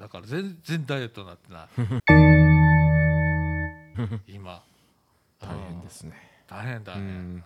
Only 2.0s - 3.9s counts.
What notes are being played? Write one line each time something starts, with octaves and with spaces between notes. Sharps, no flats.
E2 D#3 D5 A5 A6 C#7